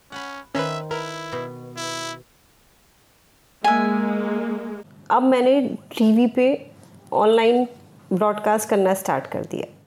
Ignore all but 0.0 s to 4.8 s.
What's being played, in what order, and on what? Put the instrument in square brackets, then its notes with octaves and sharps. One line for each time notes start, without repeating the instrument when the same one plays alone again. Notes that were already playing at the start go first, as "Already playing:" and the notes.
[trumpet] C#4 [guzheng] F#5 B5
[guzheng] D#3 C5 [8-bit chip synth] C#4 B4 [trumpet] E5
[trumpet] E4 [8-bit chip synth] A#4 [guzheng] B4
[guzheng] B2
[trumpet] E4
[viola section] G#3 A#3 [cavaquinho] E5 G#5